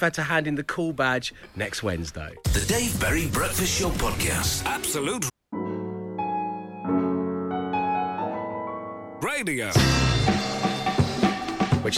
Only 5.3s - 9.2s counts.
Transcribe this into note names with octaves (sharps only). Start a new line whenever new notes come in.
G#2 F#3 A3 B5
G#5
F#2 C#3 F#3 A3
F#5
G#5
F#5
A2 G#3 B3 A5
B5
B5
C#6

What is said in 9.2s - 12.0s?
Radio. Which